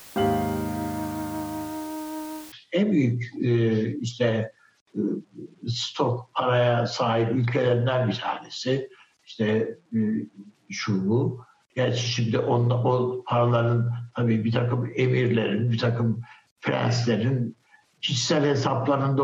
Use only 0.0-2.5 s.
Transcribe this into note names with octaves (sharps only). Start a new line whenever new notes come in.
D#2 G#2 D#4 G4 F5 F#7